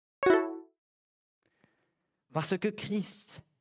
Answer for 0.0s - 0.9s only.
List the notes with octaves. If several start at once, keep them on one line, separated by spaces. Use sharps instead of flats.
E4 F#4 A4 C#5